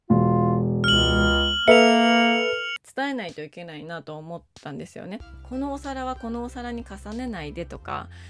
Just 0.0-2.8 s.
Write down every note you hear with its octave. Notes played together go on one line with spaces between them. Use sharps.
E1 F4
C#2 F6 F#7
A#3 A4 B4 E5 C#7 F7